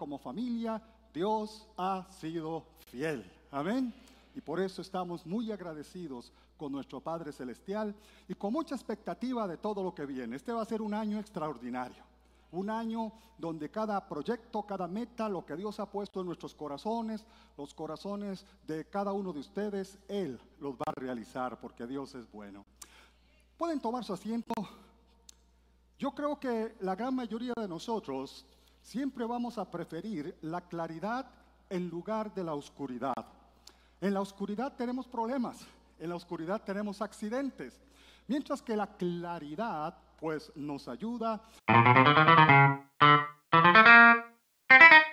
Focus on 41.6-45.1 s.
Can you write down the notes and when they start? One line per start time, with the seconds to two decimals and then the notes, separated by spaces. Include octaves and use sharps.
41.69 A2
41.74 A#2
41.86 B2
41.96 C3
42.06 D3
42.17 D#3
42.28 E3
42.38 D#3
42.49 C#3
43.02 D3
43.53 E3
43.64 F3
43.75 A3
43.86 A#3
44.71 C4
44.81 E4
44.91 D#4